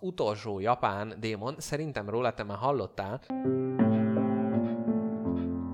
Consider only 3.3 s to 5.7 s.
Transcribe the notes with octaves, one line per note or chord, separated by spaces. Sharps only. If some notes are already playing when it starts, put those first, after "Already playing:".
Already playing: C4
C3
A2
C4
A#2
A3
F2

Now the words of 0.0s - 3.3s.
utolsó japán démon, szerintem róla te már hallottál,